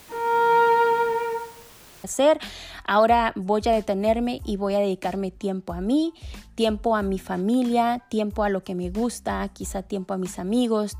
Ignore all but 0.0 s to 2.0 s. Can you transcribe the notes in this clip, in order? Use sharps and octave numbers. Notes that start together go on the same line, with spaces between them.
A#4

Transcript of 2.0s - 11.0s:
hacer. Ahora voy a detenerme y voy a dedicarme tiempo a mí, tiempo a mi familia, tiempo a lo que me gusta, quizá tiempo a mis amigos,